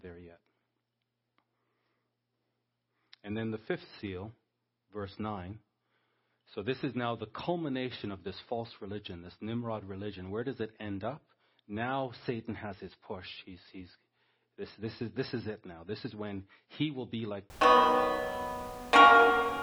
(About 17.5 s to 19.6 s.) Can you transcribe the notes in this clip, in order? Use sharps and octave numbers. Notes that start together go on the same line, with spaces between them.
D#3 F#3 B3
A#3 C#4 F#4 A#4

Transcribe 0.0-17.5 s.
there yet. And then the fifth seal, verse 9. So this is now the culmination of this false religion, this Nimrod religion. Where does it end up? Now Satan has his push. He's, he's, this, this, is, this is it now. This is when he will be like